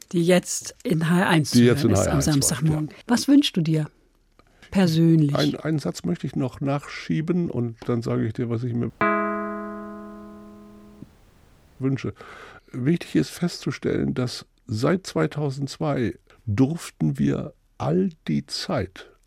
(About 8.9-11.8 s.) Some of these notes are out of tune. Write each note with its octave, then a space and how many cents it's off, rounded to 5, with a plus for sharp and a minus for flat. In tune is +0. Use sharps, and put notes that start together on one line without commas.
G#3 +0 E4 +0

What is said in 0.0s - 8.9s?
Die jetzt in H1 die jetzt in ist H1 am Samstagmorgen. Ja. Was wünschst du dir? Persönlich. Ein, einen Satz möchte ich noch nachschieben und dann sage ich dir, was ich mir